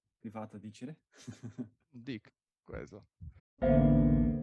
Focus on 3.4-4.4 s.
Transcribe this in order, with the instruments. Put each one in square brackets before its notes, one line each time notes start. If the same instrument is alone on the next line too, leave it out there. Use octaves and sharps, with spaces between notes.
[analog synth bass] A1 [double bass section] D2 D3 [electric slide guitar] A#3 B3 [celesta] C5 E5 F5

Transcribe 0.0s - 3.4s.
privata dicere? dic queso.